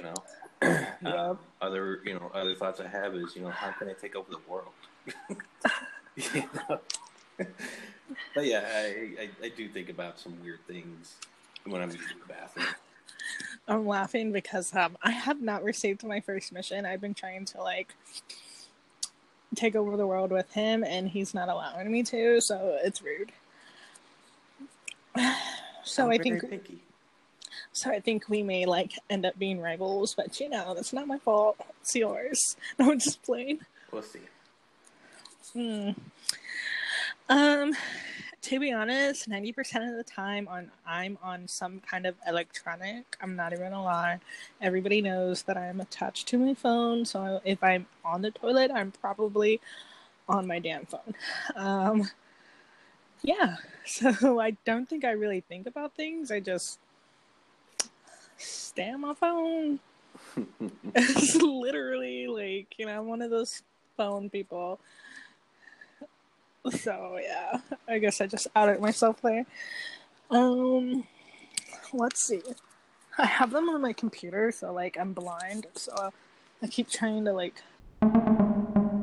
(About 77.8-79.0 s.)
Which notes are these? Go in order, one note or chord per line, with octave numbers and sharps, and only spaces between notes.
A3
A#3
A3
G#3
G#3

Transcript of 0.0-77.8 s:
know, um, other you know other thoughts I have is you know how can I take over the world? you know? but yeah, I, I I do think about some weird things when I'm using the bathroom. I'm laughing because um, I have not received my first mission. I've been trying to like take over the world with him, and he's not allowing me to, so it's rude. So I'm I think picky. so. I think we may like end up being rivals, but you know that's not my fault. It's yours. No, I'm just playing. We'll see. Hmm. Um, to be honest, ninety percent of the time on I'm on some kind of electronic. I'm not even gonna lie. Everybody knows that I'm attached to my phone, so if I'm on the toilet, I'm probably on my damn phone. Um, yeah. So I don't think I really think about things. I just stay on my phone. it's literally like you know I'm one of those phone people. So yeah, I guess I just outed myself there. Um, let's see. I have them on my computer, so like I'm blind, so I keep trying to like